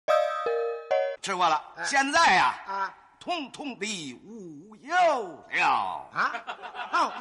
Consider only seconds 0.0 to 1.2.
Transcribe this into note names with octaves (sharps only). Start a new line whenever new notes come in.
D5 D#5 F5 D#6 E6 G6
A#4
C#5 D#5 F#5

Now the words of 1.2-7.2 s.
吃过了。哎。现在呀，啊。通通的无有了。啊？啊！